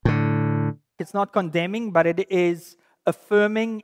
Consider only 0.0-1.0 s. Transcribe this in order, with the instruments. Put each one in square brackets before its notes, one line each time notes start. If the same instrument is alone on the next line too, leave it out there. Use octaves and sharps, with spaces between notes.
[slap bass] A2 D3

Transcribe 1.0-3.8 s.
It's not condemning, but it is affirming,